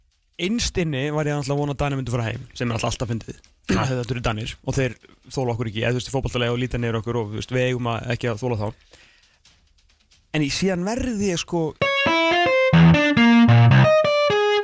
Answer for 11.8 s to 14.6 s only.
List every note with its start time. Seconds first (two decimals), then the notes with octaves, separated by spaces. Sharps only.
11.82 C#5
12.07 E4
12.31 F4
12.46 C5
12.73 E2
12.94 D4
13.17 A#3
13.48 A#2
13.71 C2
13.84 D#5
14.05 D5
14.30 G#4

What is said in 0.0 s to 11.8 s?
einstinni var ég alltaf að vona að Danir myndi fara heim sem er alltaf alltaf fyndið. Þetta eru Danir og þeir þóla okkur ekki. Eða þú veist, fótballtalega og líta niður okkur og veist, við eigum að ekki að þóla þá. En í síðan verði ég sko